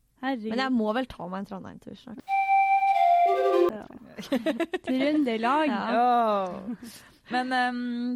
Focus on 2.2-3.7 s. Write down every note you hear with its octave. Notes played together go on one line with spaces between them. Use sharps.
G5
G5
F5
G4
C5
G4
F4